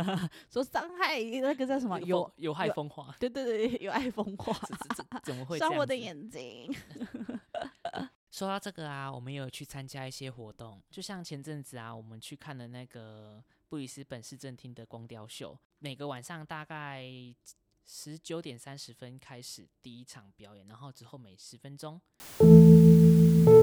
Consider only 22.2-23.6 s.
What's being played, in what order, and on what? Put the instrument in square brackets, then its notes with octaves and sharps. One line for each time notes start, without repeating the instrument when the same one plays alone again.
[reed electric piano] E2 E3 A3 A4
A#2 A4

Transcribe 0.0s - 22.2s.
说伤害那个叫什么？有有害有风化，对对对，有害风化，怎么会这伤我的眼睛。说到这个啊，我们也有去参加一些活动，就像前阵子啊，我们去看了那个布里斯本市政厅的光雕秀，每个晚上大概十九点三十分开始第一场表演，然后之后每十分钟